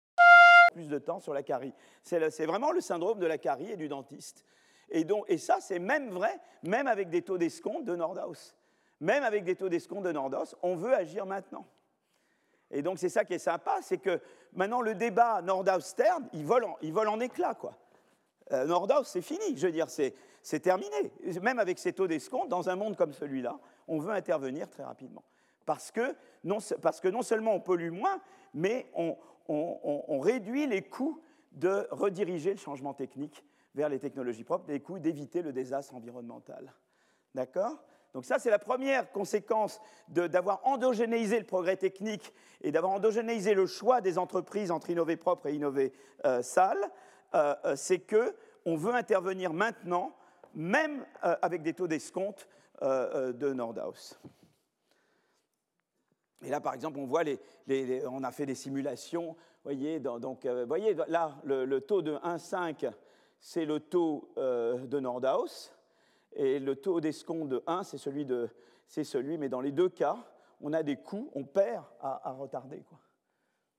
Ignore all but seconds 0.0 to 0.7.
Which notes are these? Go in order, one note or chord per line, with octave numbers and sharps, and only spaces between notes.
F5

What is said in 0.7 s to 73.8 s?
plus de temps sur la carie. C'est vraiment le syndrome de la carie et du dentiste. Et, donc, et ça, c'est même vrai, même avec des taux d'escompte de Nordhaus. Même avec des taux d'escompte de Nordhaus, on veut agir maintenant. Et donc c'est ça qui est sympa, c'est que maintenant le débat Nordhaus-Stern, il vole en, il vole en éclats, quoi. Euh, Nordhaus, c'est fini, je veux dire, c'est terminé. Même avec ces taux d'escompte, dans un monde comme celui-là, on veut intervenir très rapidement. Parce que non, parce que non seulement on pollue moins, mais on, on, réduit les coûts de rediriger le changement technique vers les technologies propres, les coûts d'éviter le désastre environnemental. D'accord? Donc ça, c'est la première conséquence d'avoir endogénéisé le progrès technique et d'avoir endogénéisé le choix des entreprises entre innover propre et innover euh, sale, euh, euh, c'est qu'on veut intervenir maintenant, même avec des taux d'escompte de Nordhaus. Et là, par exemple, on voit les, on a fait des simulations. Voyez, donc, voyez là, le, le taux de 1,5, c'est le taux de Nordhaus. Et le taux d'escompte de 1, c'est celui, de, celui, mais dans les deux cas, on a des coûts, on perd à, retarder. Quoi.